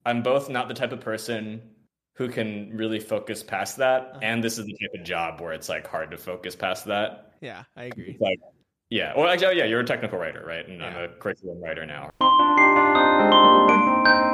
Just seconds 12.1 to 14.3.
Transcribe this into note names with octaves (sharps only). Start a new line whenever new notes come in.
C4 D#4 C6
D4 F4
D#4 G4 C7
D4 F4
C4 D#4 D#6
G#3 C4
C6
G3 A#3
A#3 D4 D7
C4 D#4
C4 D#4 G6